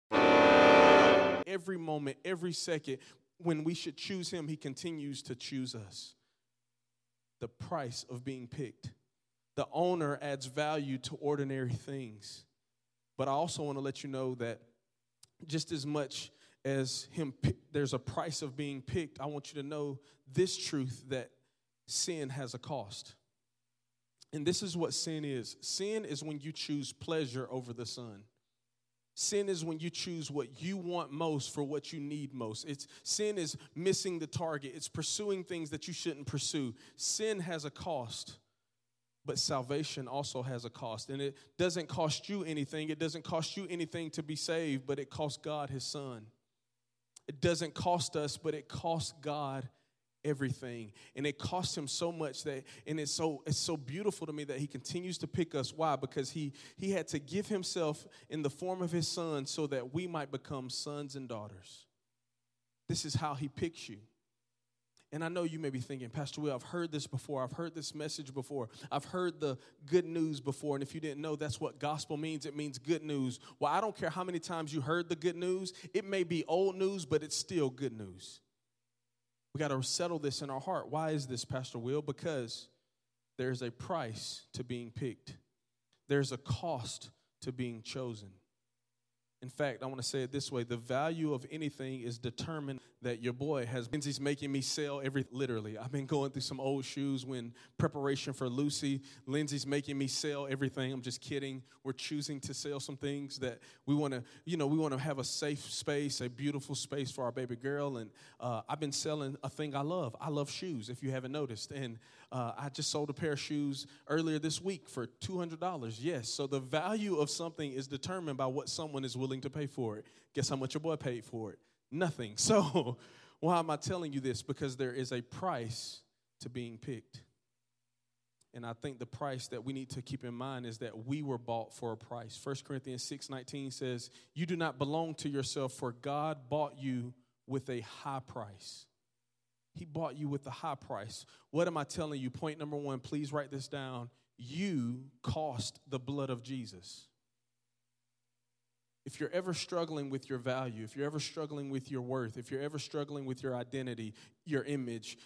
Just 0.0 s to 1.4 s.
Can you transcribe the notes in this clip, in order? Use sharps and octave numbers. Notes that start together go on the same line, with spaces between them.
F#2 A2 C3 D#3 D4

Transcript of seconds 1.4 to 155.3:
every moment, every second, when we should choose Him, He continues to choose us. The price of being picked the owner adds value to ordinary things. But I also want to let you know that just as much as him there's a price of being picked, I want you to know this truth that sin has a cost. And this is what sin is. Sin is when you choose pleasure over the son. Sin is when you choose what you want most for what you need most. It's sin is missing the target. It's pursuing things that you shouldn't pursue. Sin has a cost. But salvation also has a cost. And it doesn't cost you anything. It doesn't cost you anything to be saved, but it costs God his son. It doesn't cost us, but it costs God everything. And it costs him so much that and it's so it's so beautiful to me that he continues to pick us. Why? Because he he had to give himself in the form of his son so that we might become sons and daughters. This is how he picks you. And I know you may be thinking, Pastor Will, I've heard this before. I've heard this message before. I've heard the good news before. And if you didn't know, that's what gospel means. It means good news. Well, I don't care how many times you heard the good news. It may be old news, but it's still good news. We got to settle this in our heart. Why is this, Pastor Will? Because there's a price to being picked, there's a cost to being chosen. In fact, I want to say it this way the value of anything is determined that your boy has Lindsay's making me sell every literally. I've been going through some old shoes when preparation for Lucy. Lindsay's making me sell everything. I'm just kidding. We're choosing to sell some things that we want to, you know, we want to have a safe space, a beautiful space for our baby girl. And uh, I've been selling a thing I love. I love shoes, if you haven't noticed. And uh, I just sold a pair of shoes earlier this week for $200. Yes. So the value of something is determined by what someone is willing to pay for it. Guess how much your boy paid for it? Nothing. So why am I telling you this? Because there is a price to being picked. And I think the price that we need to keep in mind is that we were bought for a price. 1 Corinthians 6 19 says, You do not belong to yourself, for God bought you with a high price. He bought you with a high price. What am I telling you? Point number one, please write this down. You cost the blood of Jesus. If you're ever struggling with your value, if you're ever struggling with your worth, if you're ever struggling with your identity, your image,